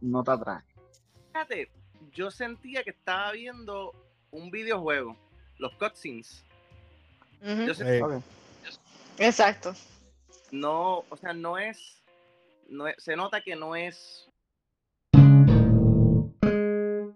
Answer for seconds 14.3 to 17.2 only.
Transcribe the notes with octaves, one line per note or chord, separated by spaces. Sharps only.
C#3 G#3 D4
D#1 A2 D#3
G#3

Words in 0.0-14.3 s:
no te atrae? Fíjate, yo sentía que estaba viendo un videojuego, los cutscenes. Exacto. No, o sea, no es, no se nota que no es